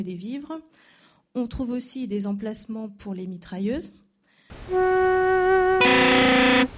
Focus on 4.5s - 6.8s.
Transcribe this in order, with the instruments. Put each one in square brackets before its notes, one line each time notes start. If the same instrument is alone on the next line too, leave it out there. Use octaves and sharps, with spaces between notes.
[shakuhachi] F#4
[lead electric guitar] C4 B4